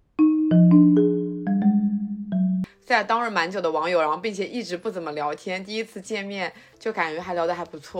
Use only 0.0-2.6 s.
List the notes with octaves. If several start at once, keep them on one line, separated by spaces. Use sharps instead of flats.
D#4
F3
D4
G#4
G3
G#3
F#3